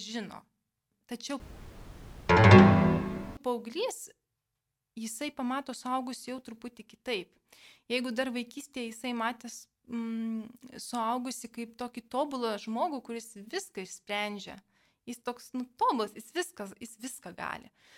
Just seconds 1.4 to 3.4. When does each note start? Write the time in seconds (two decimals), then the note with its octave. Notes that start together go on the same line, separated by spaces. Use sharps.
2.29 F2
2.37 A2
2.44 G2
2.51 B2
2.58 E2